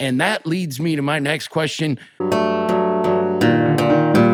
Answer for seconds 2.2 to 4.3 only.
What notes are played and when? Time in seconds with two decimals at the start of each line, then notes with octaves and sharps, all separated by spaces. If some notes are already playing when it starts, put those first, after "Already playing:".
Already playing: G2 F#3
2.32 A3
2.69 G2 F#3
3.04 G2 F#3
3.41 A#2 D#3
3.65 D3
3.78 A#2
3.90 D#3
4.14 A#2 G3